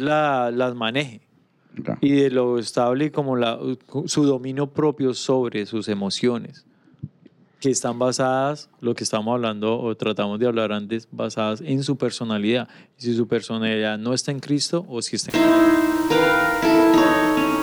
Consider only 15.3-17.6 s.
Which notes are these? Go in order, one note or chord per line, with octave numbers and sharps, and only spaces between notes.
D#4 E4 C5
A#4 B4 F5 G5
E4 A4
D#4 C#5
C#4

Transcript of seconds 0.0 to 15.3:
la- las maneje Ok. y de lo estable y como la, su dominio propio sobre sus emociones, que están basadas, lo que estamos hablando o tratamos de hablar antes, basadas en su personalidad. Y si su personalidad no está en Cristo o si está